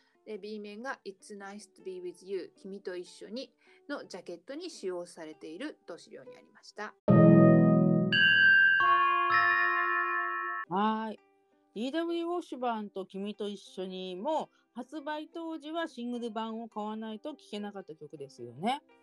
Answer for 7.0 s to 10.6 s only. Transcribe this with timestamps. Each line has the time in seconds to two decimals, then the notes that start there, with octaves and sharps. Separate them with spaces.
7.08 B2 E3 F#3 G#3 D#5
8.12 G6 G#6 F7 F#7
8.80 F4 C#6
9.30 E6 A6 A#6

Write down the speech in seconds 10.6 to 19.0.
はーい。DW ウォッシュバーンと君と一緒にも発売当時はシングル版を買わないと聴けなかった曲ですよね。